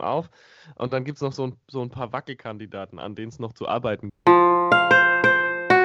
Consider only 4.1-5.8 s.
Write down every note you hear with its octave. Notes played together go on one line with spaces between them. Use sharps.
F3
F5
C5
C5
F#4